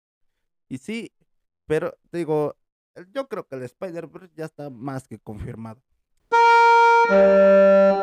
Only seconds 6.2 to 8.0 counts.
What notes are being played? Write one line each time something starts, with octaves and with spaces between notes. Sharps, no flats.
A#4
G3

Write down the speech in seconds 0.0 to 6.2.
Y sí, pero te digo, yo creo que el Spider-Verse ya está más que confirmado.